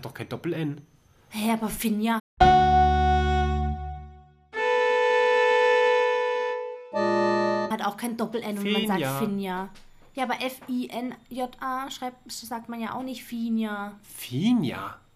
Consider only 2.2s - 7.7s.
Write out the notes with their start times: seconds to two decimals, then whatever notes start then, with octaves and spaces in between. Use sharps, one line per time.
2.41 D2 F#4 F#5
4.55 A4 B4
6.94 A#2 G#3 D5 D#5 A5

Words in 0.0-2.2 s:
hat doch kein Doppel-N. Hä, aber Finja